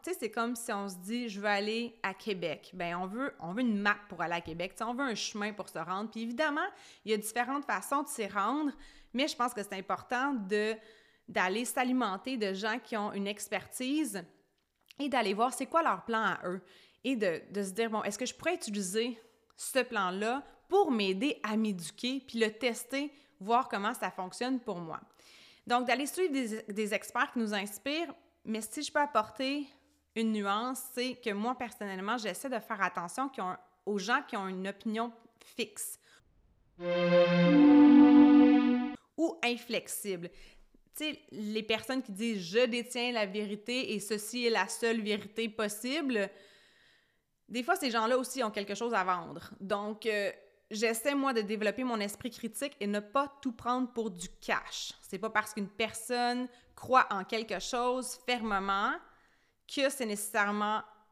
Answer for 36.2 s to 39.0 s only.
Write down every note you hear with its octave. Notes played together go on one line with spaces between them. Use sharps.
F3 C5
B3 D4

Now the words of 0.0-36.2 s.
Tu sais, c'est comme si on se dit je veux aller à Québec. Ben on veut on veut une map pour aller à Québec, on veut un chemin pour se rendre. Puis évidemment, il y a différentes façons de s'y rendre, mais je pense que c'est important de d'aller s'alimenter de gens qui ont une expertise et d'aller voir c'est quoi leur plan à eux et de, se dire, bon, est-ce que je pourrais utiliser ce plan-là pour m'aider à m'éduquer, puis le tester, voir comment ça fonctionne pour moi. Donc, d'aller suivre des, des, experts qui nous inspirent, mais si je peux apporter une nuance, c'est que moi, personnellement, j'essaie de faire attention aux gens qui ont une opinion fixe